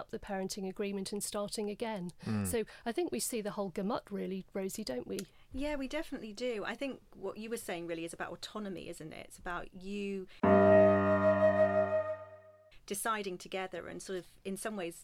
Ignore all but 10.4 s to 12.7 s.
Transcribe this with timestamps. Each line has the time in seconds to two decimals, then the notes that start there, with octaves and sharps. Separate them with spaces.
10.43 G2 D#5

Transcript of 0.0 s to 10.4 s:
up the parenting agreement and starting again. Hmm. So I think we see the whole gamut, really, Rosie, don't we? Yeah, we definitely do. I think what you were saying really is about autonomy, isn't it? It's about you